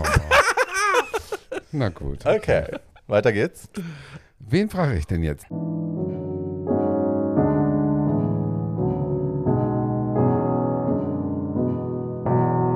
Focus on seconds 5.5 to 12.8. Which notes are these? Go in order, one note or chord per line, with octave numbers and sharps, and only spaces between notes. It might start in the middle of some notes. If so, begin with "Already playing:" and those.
Already playing: G#2 E3 B3 D4
F#2 D3 F#3
G#2 F#3 C#4 G#4
D2 D3 G#3 D4
A2 E3 B3 E4 G#4
D2 C#3 F#3 B3
B1 B2 G#3
E2 B2 F#3 C#4 G#4
F#2 D3 G#3 D4
E2 B2 G#3 B3 F#4
E1 E2 B2 F#3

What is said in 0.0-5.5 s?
Oh. Na gut. Okay, weiter geht's. Wen frage ich denn jetzt?